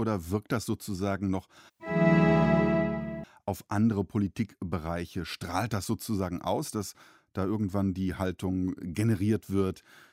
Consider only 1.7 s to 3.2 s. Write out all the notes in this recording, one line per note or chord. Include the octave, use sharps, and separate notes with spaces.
D2 E3 F#3 E4 G#4 E5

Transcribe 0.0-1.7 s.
Oder wirkt das sozusagen noch